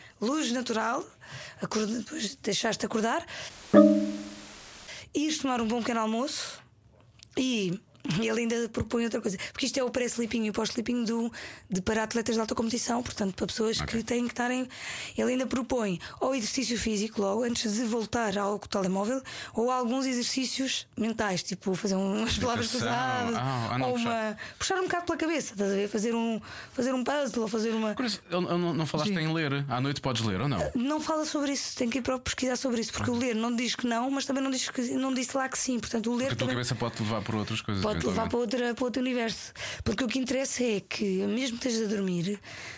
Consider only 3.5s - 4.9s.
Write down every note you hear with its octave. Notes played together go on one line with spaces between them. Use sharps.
G#3 D4 D#4 D5 D#5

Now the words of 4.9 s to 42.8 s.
ires tomar um bom pequeno almoço e. Ele ainda propõe outra coisa, porque isto é o pré-sleeping e o pós-sleeping do- de para atletas de alta competição, portanto, para pessoas Ok. que têm que estarem. Ele ainda propõe ou exercício físico logo, antes de voltar ao telemóvel, ou alguns exercícios mentais, tipo fazer umas palavras cruzadas, Ah, ah, ou puxar. uma, puxar um bocado pela cabeça, estás a ver? Fazer um, fazer um puzzle ou fazer uma. Eu- eu não, não falaste em ler. À noite podes ler ou não? Não fala sobre isso, tem que ir para pesquisar sobre isso, porque o ler não diz que não, mas também não, diz que, não disse lá que sim. Portanto, o ler Porque a tua também cabeça pode te levar por outras coisas. pode levar para, outra, para outro universo. Porque o que interessa é que, mesmo que estejas a dormir,